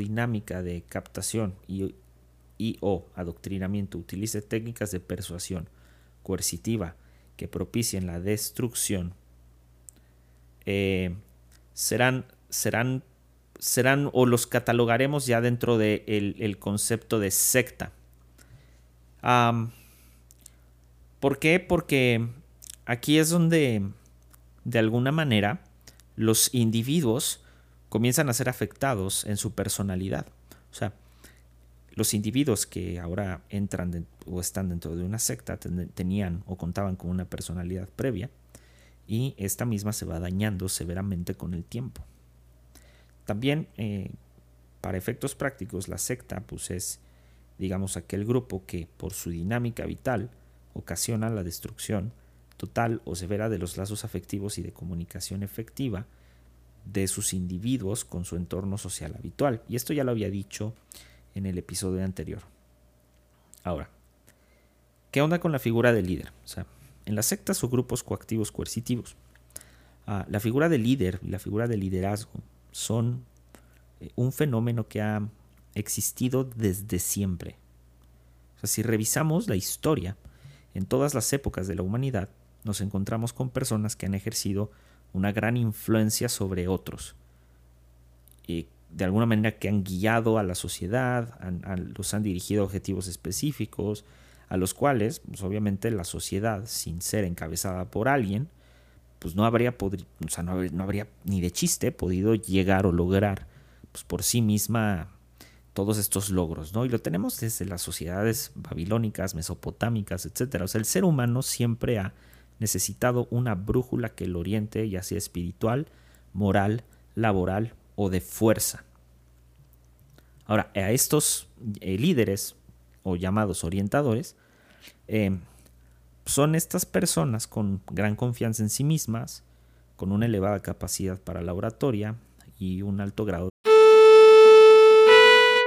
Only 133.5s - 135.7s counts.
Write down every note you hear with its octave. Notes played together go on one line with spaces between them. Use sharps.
A4
B4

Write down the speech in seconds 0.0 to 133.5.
dinámica de captación y, o adoctrinamiento utilice técnicas de persuasión coercitiva que propicien la destrucción, eh, serán, serán, serán o los catalogaremos ya dentro del de el concepto de secta. ¿Por qué? Porque aquí es donde, de alguna manera, los individuos comienzan a ser afectados en su personalidad. O sea, los individuos que ahora entran o están dentro de una secta tenían o contaban con una personalidad previa y esta misma se va dañando severamente con el tiempo. También, eh, para efectos prácticos, la secta pues es, digamos, aquel grupo que por su dinámica vital ocasiona la destrucción total o severa de los lazos afectivos y de comunicación efectiva de sus individuos con su entorno social habitual. Y esto ya lo había dicho en el episodio anterior. Ahora, ¿qué onda con la figura del líder? En las sectas o grupos coactivos coercitivos, ah, la figura del líder y la figura del liderazgo son eh, un fenómeno que ha existido desde siempre. O sea, si revisamos la historia, en todas las épocas de la humanidad nos encontramos con personas que han ejercido una gran influencia sobre otros y de alguna manera que han guiado a la sociedad, los han dirigido a objetivos específicos, a los cuales, pues, obviamente, la sociedad, sin ser encabezada por alguien, pues no habría, o sea, no, habría ni de chiste podido llegar o lograr pues, por sí misma todos estos logros, ¿no? Y lo tenemos desde las sociedades babilónicas, mesopotámicas, etc. O sea, el ser humano siempre ha necesitado una brújula que lo oriente, ya sea espiritual, moral, laboral o de fuerza. Ahora, a estos eh, líderes o llamados orientadores, eh, son estas personas con gran confianza en sí mismas, con una elevada capacidad para la oratoria y un alto grado